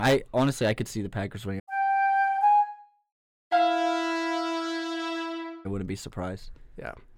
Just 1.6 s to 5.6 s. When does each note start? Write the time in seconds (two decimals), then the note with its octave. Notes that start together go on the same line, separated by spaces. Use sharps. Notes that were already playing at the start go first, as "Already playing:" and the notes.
1.69 G5
2.41 G#5
3.52 E4 F5 F6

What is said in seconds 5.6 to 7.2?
I wouldn't be surprised. Yeah,